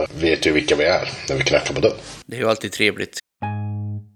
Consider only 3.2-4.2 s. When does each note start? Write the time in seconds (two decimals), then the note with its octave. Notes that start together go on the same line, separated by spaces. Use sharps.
3.42 G#2 G#5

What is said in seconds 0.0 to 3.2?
vet ju vilka vi är när vi knackar på dörren. Det är ju alltid trevligt.